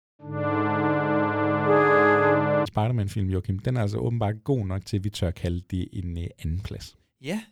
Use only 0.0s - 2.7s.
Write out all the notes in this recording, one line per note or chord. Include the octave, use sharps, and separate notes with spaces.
G#2 D3 D4
G#4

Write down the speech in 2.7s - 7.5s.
Spider-Man-film, Joachim. Den er altså åbenbart god nok til, at vi tør kalde det en øh, anden plads. Ja,